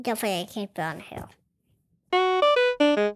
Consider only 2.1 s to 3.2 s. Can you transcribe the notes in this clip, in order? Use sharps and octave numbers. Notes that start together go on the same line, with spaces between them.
F#4
D5
B4
D4
G#3